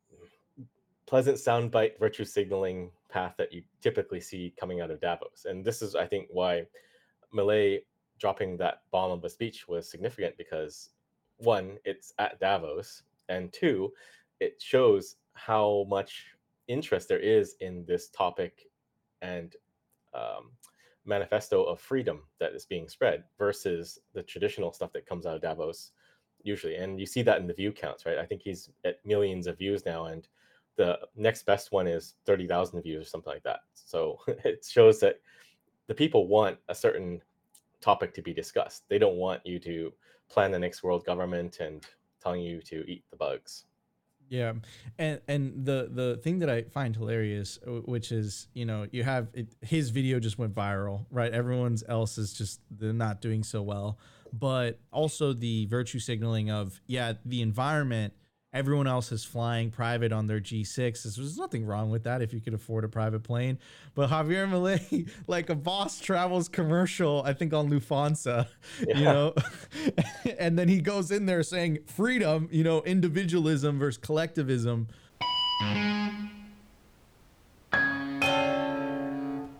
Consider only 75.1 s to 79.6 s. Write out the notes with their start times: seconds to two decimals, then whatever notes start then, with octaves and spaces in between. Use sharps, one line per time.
75.22 B5
75.60 G#2
75.74 G#3
77.74 C#3 G#6
78.22 D3 F4 A4 C#5 G5 D#7